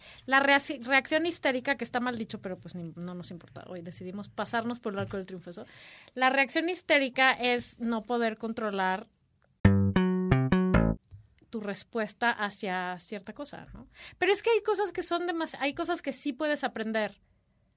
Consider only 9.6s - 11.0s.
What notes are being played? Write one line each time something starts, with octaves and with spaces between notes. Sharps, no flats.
G2
F#3
C3
F#3
A1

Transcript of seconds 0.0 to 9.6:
la reacción histérica, que está mal dicho, pero pues ni- no nos importa, hoy decidimos pasarnos por el arco del triunfo. eso. La reacción histérica es no poder controlar